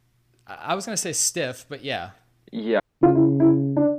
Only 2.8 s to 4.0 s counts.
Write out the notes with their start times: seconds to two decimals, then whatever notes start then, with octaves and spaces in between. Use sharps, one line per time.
3.03 C#3 F4
3.15 E4
3.40 E4
3.76 D4